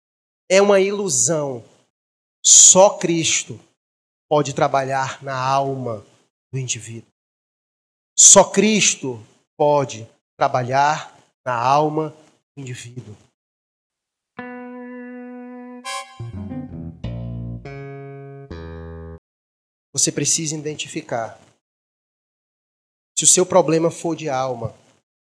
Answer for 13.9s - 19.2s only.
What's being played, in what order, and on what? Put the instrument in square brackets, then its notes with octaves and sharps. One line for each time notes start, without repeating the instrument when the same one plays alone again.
[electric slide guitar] B3
[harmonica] C5 C#5 G5
[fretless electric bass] A#2
F#2 G#3
D3 B3 C4
F1 E2
[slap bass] A#1
C#3
E2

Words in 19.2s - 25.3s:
Você precisa identificar. Se o seu problema for de alma,